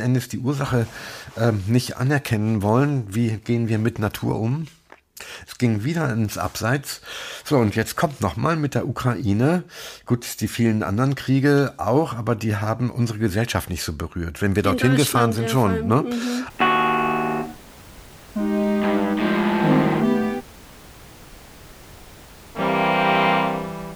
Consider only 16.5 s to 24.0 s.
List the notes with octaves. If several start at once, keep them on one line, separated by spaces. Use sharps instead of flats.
D#2 F#4
G#3 D#4 G4
G2
A2 F3
D#3 G3 C4
A3 B3 G4
G2 E3 G3 A#3 C4